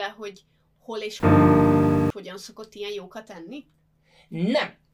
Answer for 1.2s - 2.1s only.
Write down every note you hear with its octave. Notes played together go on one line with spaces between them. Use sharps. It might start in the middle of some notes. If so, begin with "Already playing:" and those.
G2 D3 F3 A#3 D#4